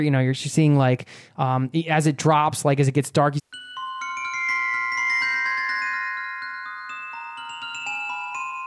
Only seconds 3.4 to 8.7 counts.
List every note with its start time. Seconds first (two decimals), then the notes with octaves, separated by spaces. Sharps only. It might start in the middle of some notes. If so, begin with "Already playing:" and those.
3.53 F#6 F#7
3.77 C6
4.01 F6 C#7
4.17 D7
4.25 F6
4.34 C7
4.49 C6 B6
4.74 F6
4.92 B6
4.97 B5 C7
5.10 A#6
5.21 B5 G6
5.34 G6
5.45 C6 G#6
5.58 A6
5.69 F#6 A#6
5.82 D#7
5.93 F6
6.17 F6
6.42 F#6
6.66 D#6
6.89 D#6 E7
7.13 A#5
7.37 F6 F#7
7.49 F7
7.62 F6 F7
7.75 E7
7.86 G#5 E7
8.10 B5
8.35 C6 D#7